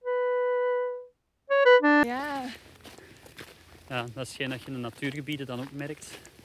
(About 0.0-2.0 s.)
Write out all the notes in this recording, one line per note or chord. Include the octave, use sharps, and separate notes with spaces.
B4
C#5
B4
D4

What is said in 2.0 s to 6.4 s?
Ja, Ja, dat is hetgeen dat je in de natuurgebieden dan ook merkt.